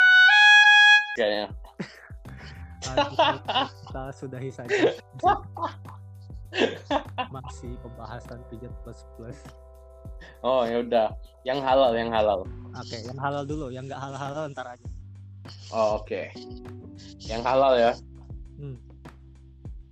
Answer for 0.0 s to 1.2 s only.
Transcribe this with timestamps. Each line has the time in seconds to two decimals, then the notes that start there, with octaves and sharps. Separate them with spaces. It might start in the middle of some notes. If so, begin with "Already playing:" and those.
Already playing: F#5
0.29 G#5
0.64 G#5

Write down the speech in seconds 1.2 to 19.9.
kayaknya. Kita sudahi saja masih pembahasan pijat plus plus Oh ya udah. Yang halal, yang halal. oke yang halal dulu yang nggak halal halal ntar aja Oh, oke. Yang halal ya. hmm,